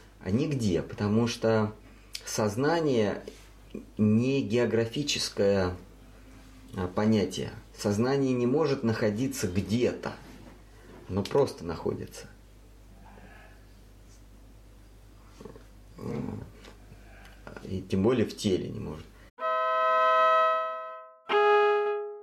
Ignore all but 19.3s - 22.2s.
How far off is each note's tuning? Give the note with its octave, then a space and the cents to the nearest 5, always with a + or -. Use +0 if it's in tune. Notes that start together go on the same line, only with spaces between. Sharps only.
C5 -40 E5 -40
G#4 +0 E5 +30